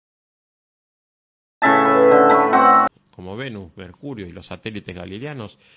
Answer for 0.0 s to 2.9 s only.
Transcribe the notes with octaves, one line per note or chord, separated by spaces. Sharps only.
A2 C#3 E5 A5
B4
D3
A3 B5 C#6
C4 F#4 F#5